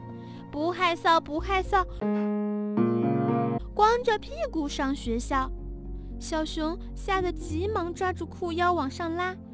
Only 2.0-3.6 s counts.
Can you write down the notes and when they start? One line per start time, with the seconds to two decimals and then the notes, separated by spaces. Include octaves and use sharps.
2.01 G#3
2.77 A#2
3.03 C#3
3.28 A#3